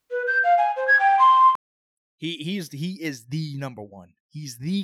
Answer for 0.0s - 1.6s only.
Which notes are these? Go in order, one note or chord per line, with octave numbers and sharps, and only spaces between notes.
B4
G6
F5
G#5
C5
G#6
G5
C6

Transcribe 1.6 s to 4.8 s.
He he's he is the number one. He's the